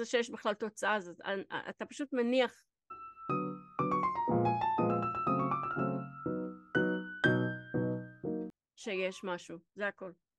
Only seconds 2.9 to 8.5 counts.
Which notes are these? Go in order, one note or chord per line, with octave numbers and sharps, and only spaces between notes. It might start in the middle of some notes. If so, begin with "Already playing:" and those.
Already playing: E6
D3 F#3 B3 D#6
D3 F#3 B3 D6
C#6
C6
A#5
A#2 F3 G#3 B3
G#5
A5
A#2 F3 G#3 B3 D#6
E6
E6
E6
C#3 F#3 A3 C4 D#6
C#6
D6
E6
F6
C#3 F#3 A3 C4 E6
F#3 B3 D#4
F#3 B3 D#4 F#6
B2 F#3 B3 D#4 G6
B2 F#3 B3 D#4
F#3 A#3 D#4